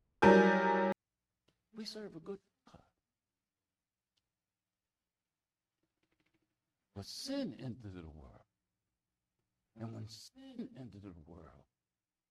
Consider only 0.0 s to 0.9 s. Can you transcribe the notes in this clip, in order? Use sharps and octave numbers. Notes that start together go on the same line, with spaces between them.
F#3 G3 E4 A#4 G#5 G6